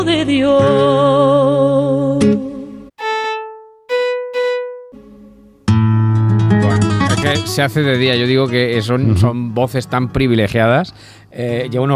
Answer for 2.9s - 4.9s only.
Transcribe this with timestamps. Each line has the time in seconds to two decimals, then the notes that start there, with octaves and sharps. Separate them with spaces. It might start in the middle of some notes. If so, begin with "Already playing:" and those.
3.00 A4
3.89 B4
4.34 B4